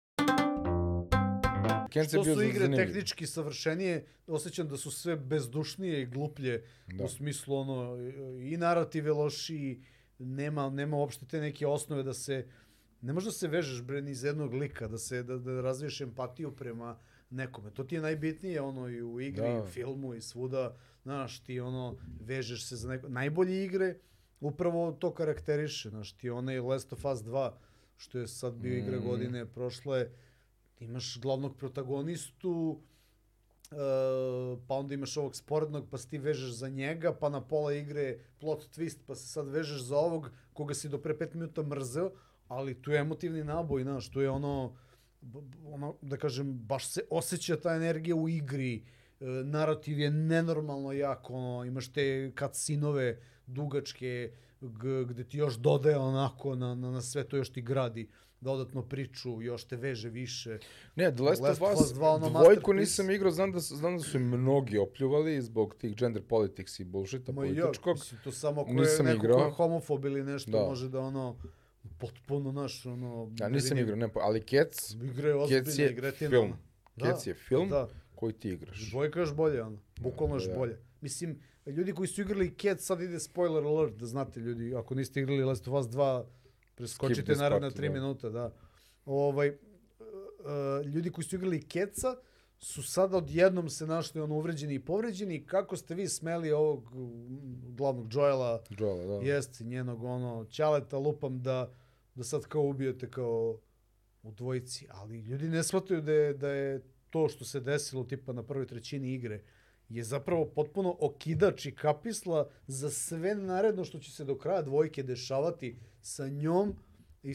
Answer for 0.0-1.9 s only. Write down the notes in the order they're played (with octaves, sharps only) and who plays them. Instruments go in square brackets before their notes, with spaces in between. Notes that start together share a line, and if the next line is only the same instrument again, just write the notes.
[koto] D4
C4
D4
[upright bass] E2
F2
[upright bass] G2 [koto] C4
[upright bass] A2 [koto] C4
[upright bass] G2
A2
[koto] C4